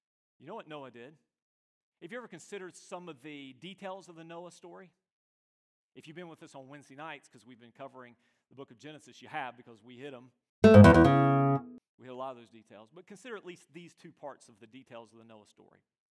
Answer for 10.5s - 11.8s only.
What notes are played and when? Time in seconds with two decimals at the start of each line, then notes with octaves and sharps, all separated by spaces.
10.64 A3
10.74 G#2
10.84 E2
10.94 E2
11.05 C#3